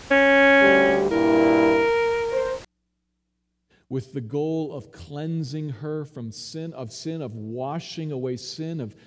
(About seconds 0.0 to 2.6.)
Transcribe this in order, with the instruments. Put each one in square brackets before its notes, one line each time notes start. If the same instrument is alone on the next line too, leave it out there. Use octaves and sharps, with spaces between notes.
[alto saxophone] C#4
[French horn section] D2 G3 G4
[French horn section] G2 A#2 E4 [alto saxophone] A#4
[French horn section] C5